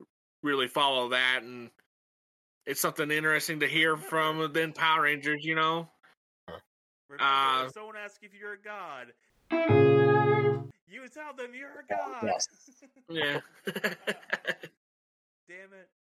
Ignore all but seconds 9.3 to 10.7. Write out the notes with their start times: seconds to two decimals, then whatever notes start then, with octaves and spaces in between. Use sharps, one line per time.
9.52 E4
9.69 A#2 C#3 G#4